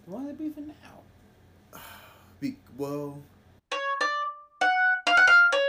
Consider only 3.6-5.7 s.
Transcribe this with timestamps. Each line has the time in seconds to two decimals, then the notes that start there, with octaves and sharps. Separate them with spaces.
3.72 C#5
4.01 D5
4.61 F#5
5.07 F5
5.17 F#5
5.27 F5
5.52 C#5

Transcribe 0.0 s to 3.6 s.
Why are they beefing now? Be- well,